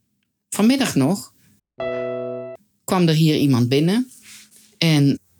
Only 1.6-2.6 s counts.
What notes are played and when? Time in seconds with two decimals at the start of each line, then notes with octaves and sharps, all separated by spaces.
1.80 B2 E5